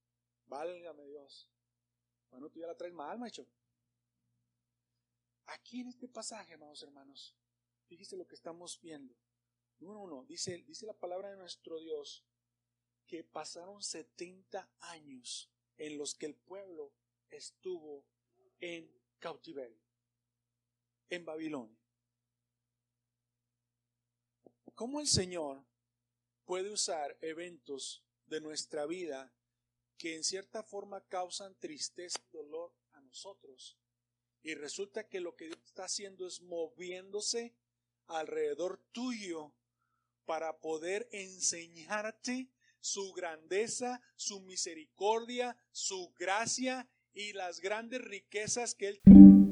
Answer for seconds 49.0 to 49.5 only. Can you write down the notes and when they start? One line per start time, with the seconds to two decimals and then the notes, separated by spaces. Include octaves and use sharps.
49.07 G3
49.11 B3
49.15 D4